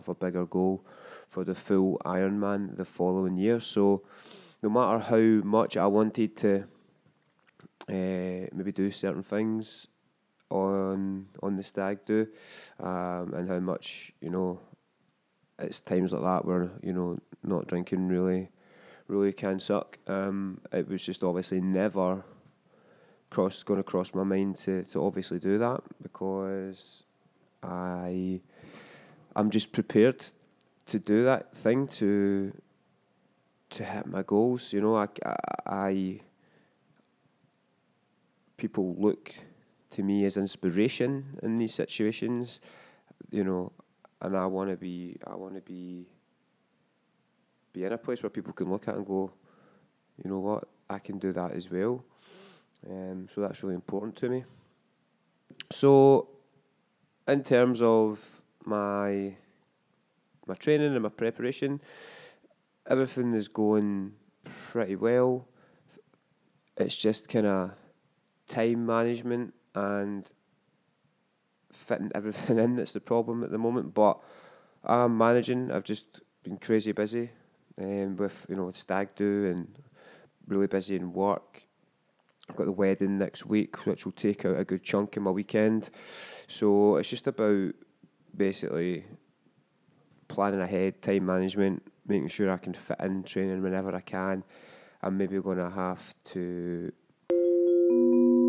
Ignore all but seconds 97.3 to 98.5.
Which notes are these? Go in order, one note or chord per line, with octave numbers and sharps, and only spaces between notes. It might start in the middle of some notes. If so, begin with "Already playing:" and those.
Already playing: F4 C5
F4
F4
B3
B3